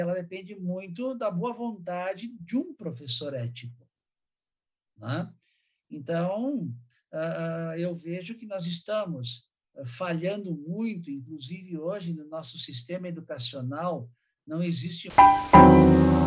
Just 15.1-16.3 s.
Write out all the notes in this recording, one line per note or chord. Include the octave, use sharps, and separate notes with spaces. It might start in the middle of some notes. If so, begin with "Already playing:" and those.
G5 B5
E2 D#3 F#3 C4 G5 B5